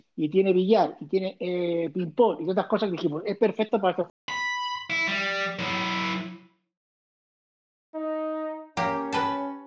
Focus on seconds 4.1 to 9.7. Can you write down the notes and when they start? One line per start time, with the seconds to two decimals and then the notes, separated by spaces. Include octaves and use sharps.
4.29 B5
4.90 E4
5.07 G3
5.59 F#3 E4
7.94 D#4
8.77 A#3 C#4 G4
9.12 B4 G5 A5